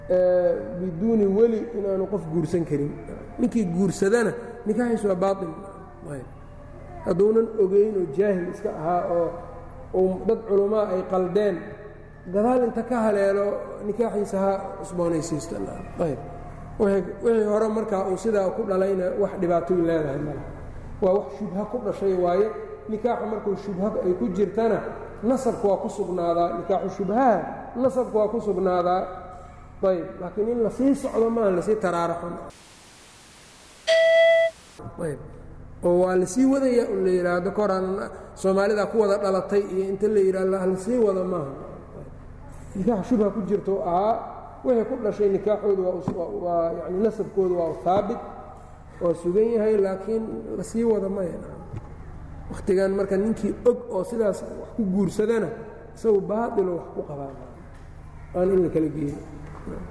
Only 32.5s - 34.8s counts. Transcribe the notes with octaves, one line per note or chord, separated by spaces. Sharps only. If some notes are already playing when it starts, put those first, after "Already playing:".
E5